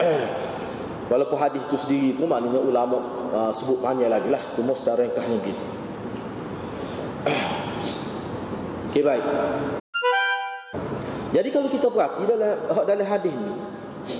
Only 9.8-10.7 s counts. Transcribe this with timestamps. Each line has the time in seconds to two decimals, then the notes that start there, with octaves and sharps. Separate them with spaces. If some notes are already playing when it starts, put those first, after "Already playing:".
9.95 F6
10.04 B4
10.12 G5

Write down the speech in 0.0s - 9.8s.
Walaupun hadis itu sendiri pun Maknanya ulama uh, sebut banyak lagi lah. Cuma secara ringkasnya begitu. Okey baik.